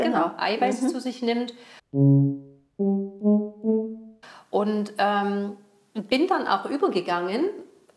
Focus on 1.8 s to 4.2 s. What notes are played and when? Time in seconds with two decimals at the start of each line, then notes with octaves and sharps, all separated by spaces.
1.94 C#3
2.80 G3
3.23 G#3
3.64 A3